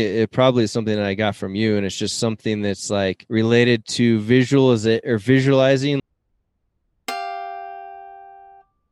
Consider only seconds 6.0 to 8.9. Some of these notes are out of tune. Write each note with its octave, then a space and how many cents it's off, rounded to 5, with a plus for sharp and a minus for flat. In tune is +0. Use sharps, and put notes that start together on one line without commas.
G4 +0 F5 +0